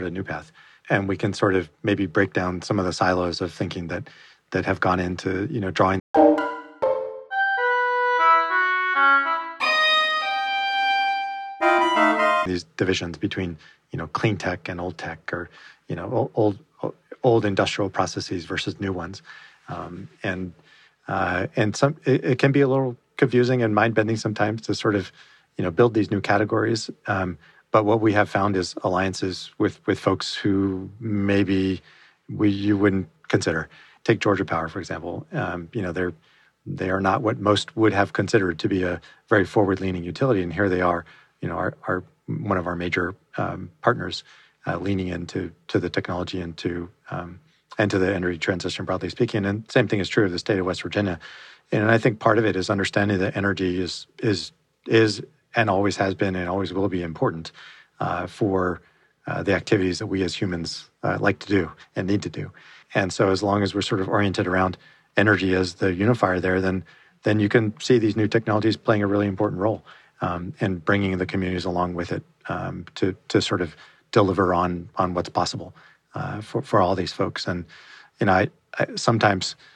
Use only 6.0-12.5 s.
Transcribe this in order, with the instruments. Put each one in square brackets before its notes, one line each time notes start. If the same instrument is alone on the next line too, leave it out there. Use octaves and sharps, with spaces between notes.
[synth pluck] D4 D#4 A#4 G5
B5 F6 F#6
A4 C5
[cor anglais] G5
B4
E4
F#4
C#4
E4
[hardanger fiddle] D#5 D#6
G5
[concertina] E4 F4 D#5 F5 G5
B5
A3 D#4 E5 F5
D#5 F5 C6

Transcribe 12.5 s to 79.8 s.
these divisions between you know clean tech and old tech, or you know old old industrial processes versus new ones, um, and uh, and some it, it can be a little confusing and mind bending sometimes to sort of you know build these new categories. Um, but what we have found is alliances with with folks who maybe we you wouldn't consider. Take Georgia Power for example. Um, you know they're they are not what most would have considered to be a very forward leaning utility, and here they are. You know, our, our one of our major um, partners uh, leaning into to the technology and to um, and to the energy transition broadly speaking. And same thing is true of the state of West Virginia. And I think part of it is understanding that energy is is is and always has been and always will be important uh, for uh, the activities that we as humans uh, like to do and need to do. And so, as long as we're sort of oriented around energy as the unifier there, then then you can see these new technologies playing a really important role um, and bringing the communities along with it um, to to sort of deliver on on what's possible uh, for for all these folks. And you know, I, I sometimes